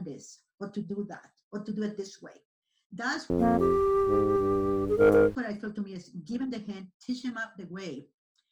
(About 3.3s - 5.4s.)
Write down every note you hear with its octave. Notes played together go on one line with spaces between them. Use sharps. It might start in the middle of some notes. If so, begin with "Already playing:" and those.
Already playing: F2
A#3
G4
G#2
G2
G#4
G#2 A#4
A#4